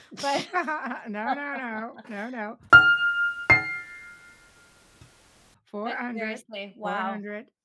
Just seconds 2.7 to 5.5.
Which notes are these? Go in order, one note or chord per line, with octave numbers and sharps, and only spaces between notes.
F6
C7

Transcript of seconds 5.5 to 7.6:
400. Seriously, wow. 400.